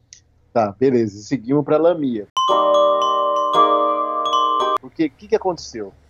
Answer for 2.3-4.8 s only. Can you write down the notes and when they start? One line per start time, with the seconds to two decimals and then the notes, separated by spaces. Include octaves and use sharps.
2.37 C6
2.48 G3 A#3 D#4 A#4 D6
2.74 D6
3.02 C6
3.36 C6
3.53 A#3 D#4 G#4 D5 D6
4.26 D6
4.33 C6
4.60 D#4 G4 D6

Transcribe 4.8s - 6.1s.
Porque o que, que aconteceu?